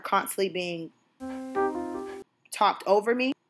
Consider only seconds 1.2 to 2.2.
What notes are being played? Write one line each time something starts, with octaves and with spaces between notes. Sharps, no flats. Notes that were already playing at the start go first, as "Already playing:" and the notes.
Already playing: C4
D#4 G4
F4
G4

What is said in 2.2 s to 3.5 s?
talked over me?